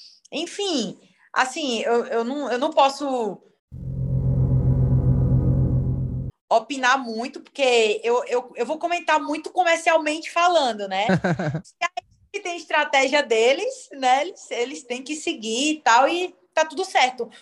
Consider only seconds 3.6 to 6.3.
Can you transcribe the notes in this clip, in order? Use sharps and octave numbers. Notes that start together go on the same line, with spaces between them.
F1 B1